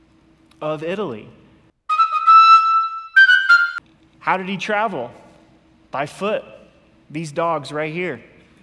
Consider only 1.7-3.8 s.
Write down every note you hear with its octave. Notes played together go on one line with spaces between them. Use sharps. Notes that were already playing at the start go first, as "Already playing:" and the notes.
D#6
E6
D#6
E6
G6
F#6
F6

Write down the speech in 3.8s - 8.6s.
How did he travel? By foot. These dogs right here.